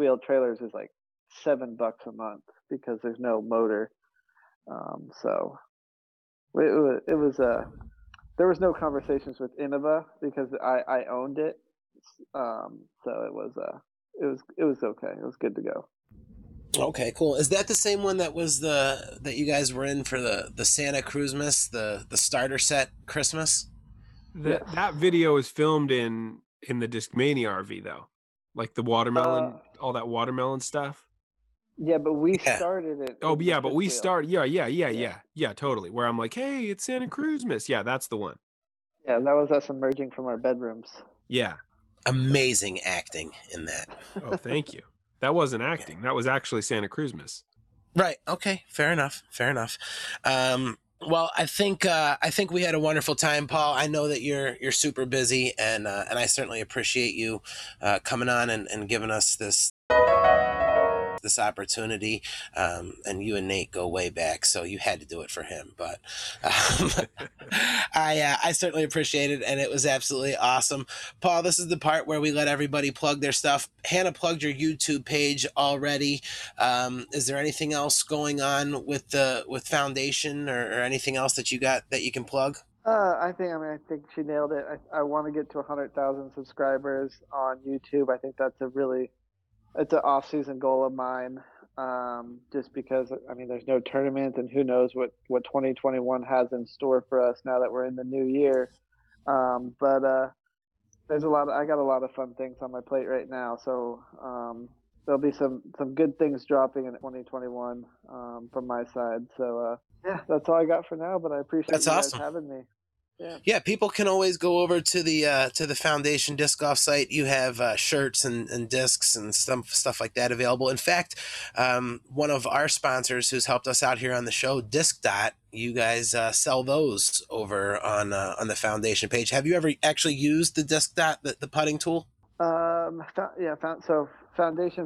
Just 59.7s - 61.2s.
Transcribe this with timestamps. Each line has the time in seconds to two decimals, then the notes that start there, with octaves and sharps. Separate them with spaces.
59.90 B4 D#5
60.07 C#5 E5
60.24 D#5 F#5
60.52 F#5
60.60 E5
60.68 D#5
60.75 A#4 C#5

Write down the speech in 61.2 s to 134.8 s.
this opportunity. Um, and you and Nate go way back, so you had to do it for him. But um, I uh, I certainly appreciate it, and it was absolutely awesome. Paul, this is the part where we let everybody plug their stuff. Hannah plugged your YouTube page already. Um, is there anything else going on with the with Foundation or, or anything else that you got that you can plug? Uh, I think I mean I think she nailed it. I, I want to get to hundred thousand subscribers on YouTube. I think that's a really it's an off season goal of mine. Um, just because I mean there's no tournament and who knows what what 2021 has in store for us now that we're in the new year. Um, but uh, there's a lot. Of, I got a lot of fun things on my plate right now, so um, there'll be some some good things dropping in 2021 um, from my side. So uh, yeah, that's all I got for now. But I appreciate That's you guys awesome. having me. Yeah, yeah, people can always go over to the uh, to the Foundation Disc Golf site. You have uh, shirts and, and discs and stuff stuff like that available. In fact, um, one of our sponsors who's helped us out here on the show, Disc Dot, you guys uh, sell those over on uh, on the Foundation page. Have you ever actually used the Disc Dot, the, the putting tool? Um, yeah, so Foundation